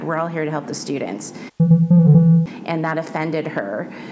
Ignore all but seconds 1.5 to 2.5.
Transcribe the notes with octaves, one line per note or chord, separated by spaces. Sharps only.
E3
E3
F3
E3
D3
E3